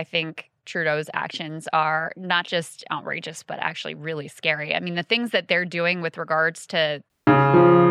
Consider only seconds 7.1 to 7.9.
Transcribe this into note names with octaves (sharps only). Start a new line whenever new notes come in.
C#3
F3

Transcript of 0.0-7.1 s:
think Trudeau's actions are not just outrageous, but actually really scary. I mean, the things that they're doing with regards to